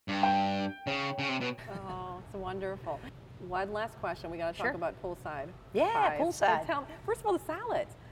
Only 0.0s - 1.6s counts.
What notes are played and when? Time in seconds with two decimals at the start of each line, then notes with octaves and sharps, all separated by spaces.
0.08 G2
0.23 G5
0.87 C#3 C#5
1.19 C#3
1.29 C3
1.41 B2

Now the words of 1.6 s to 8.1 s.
Oh, it's wonderful. One last question. We got to talk sure. about poolside. Yeah, pies. poolside. Tell, first of all, the salads